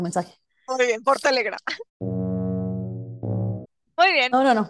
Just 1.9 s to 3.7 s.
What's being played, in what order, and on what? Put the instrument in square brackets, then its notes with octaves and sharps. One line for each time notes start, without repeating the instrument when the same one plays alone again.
[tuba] F#2 [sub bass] A#2
[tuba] B1 [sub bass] A2